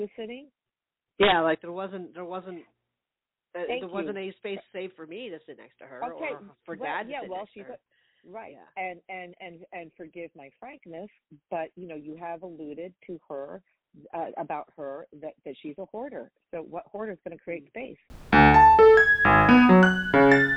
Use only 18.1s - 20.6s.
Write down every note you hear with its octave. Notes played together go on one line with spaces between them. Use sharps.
D2
A5
A4
G#6
G#1
B3
F#3
F#6
C#3
A6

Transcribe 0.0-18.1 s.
was sitting. Yeah, like there wasn't there wasn't uh, there you. wasn't any space saved for me to sit next to her okay. or for well, dad yeah, sit well, next she's. A, Right. Yeah. And and and and forgive my frankness, but you know, you have alluded to her uh, about her that that she's a hoarder. So what hoarder is going to create mm-hmm. space